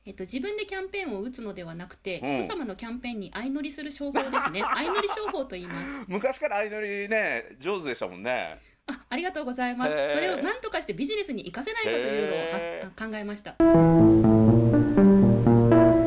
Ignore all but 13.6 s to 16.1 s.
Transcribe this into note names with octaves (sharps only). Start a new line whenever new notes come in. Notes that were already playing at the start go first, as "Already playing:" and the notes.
Already playing: E4
E3
A2
A2
A#2
D4
G3
A#2
A#2
E4